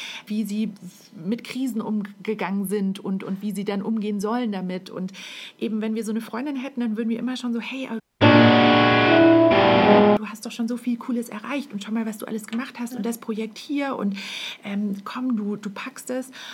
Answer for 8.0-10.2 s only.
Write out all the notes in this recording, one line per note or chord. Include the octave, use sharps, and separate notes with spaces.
A#2 G#3 D4 F#4
E4
G2 B2 G3
G#3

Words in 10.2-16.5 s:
du hast doch schon so viel Cooles erreicht und schau mal, was du alles gemacht hast und das Projekt hier und ähm, komm, du, du packst es.